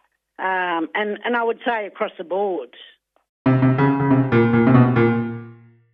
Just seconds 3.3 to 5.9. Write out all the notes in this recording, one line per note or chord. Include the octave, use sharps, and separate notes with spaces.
C3
C3
C#3
C#3
C3
A#2
A#2
C3
B2
A#2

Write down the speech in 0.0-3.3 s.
Um, and, and I would say across the board.